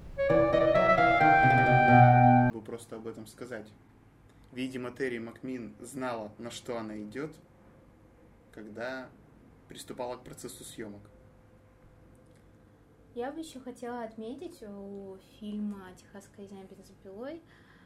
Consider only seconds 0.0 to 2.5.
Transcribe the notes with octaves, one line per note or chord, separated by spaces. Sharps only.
C#5
E3 D5
E3 D#5
D5
D#5
F#3 E5
E5
E3 F5
D#3 G5
C3
C#3
C3
B2
B2
F#5
G5